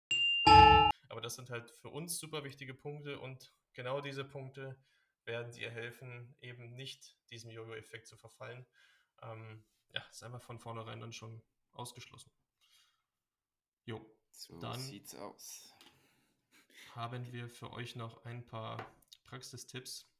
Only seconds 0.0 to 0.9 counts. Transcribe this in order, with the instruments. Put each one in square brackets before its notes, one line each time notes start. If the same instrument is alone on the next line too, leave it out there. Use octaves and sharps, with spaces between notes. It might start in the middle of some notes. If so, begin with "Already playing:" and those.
[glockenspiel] F7
[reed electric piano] C#2 F#2 [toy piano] D#4 [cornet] A4 [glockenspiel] G#5 A5 F7